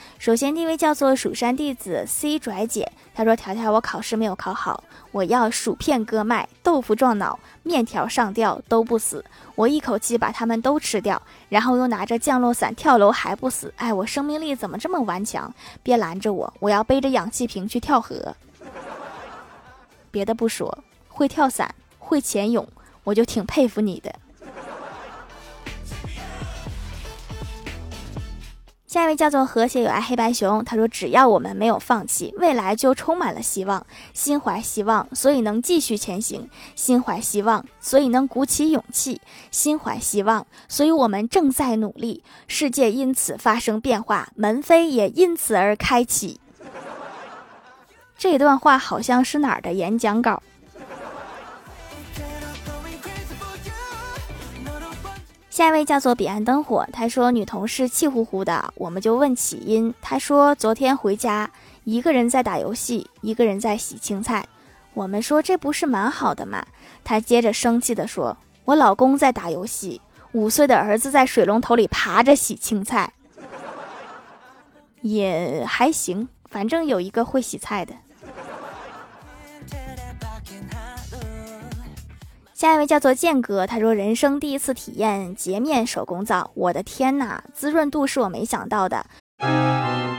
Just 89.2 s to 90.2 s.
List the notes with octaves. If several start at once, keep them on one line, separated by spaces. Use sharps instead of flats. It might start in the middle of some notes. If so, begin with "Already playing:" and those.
C3 C4 D#4 G4 F5 G#5 E6
B2 B3 A5 C6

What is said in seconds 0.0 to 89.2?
首先，第一位叫做蜀山弟子 C 拽姐，他说：“条条，我考试没有考好，我要薯片割脉，豆腐撞脑，面条上吊都不死，我一口气把它们都吃掉，然后又拿着降落伞跳楼还不死。哎。”我生命力怎么这么顽强？别拦着我，我要背着氧气瓶去跳河。别的不说，会跳伞，会潜泳，我就挺佩服你的。下一位叫做和谐有爱黑白熊，他说：“只要我们没有放弃，未来就充满了希望。心怀希望，所以能继续前行；心怀希望，所以能鼓起勇气；心怀希望，所以我们正在努力。世界因此发生变化，门扉也因此而开启。”这段话好像是哪儿的演讲稿？下一位叫做彼岸灯火，他说女同事气呼呼的，我们就问起因，他说昨天回家，一个人在打游戏，一个人在洗青菜。我们说这不是蛮好的吗？他接着生气的说，我老公在打游戏，五岁的儿子在水龙头里爬着洗青菜，也还行，反正有一个会洗菜的。下一位叫做剑哥，他说人生第一次体验洁面手工皂，我的天哪，滋润度是我没想到的，